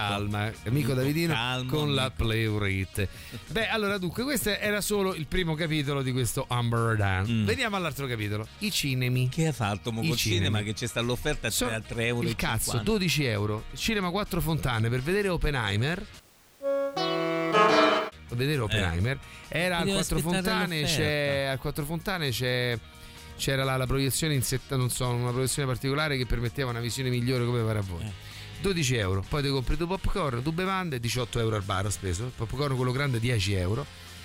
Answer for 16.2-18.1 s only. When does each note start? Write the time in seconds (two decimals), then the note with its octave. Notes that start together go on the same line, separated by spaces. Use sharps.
16.63 C#4
16.97 E3 F#4
17.52 F3 G#3 A3
17.69 G2 B2 A#3